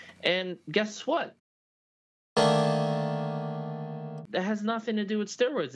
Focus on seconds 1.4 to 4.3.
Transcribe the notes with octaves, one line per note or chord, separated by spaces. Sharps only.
D3 D#3 A3 A#3 D4